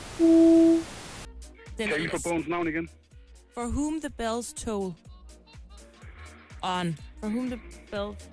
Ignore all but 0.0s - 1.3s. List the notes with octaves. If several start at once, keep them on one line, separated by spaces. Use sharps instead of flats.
E4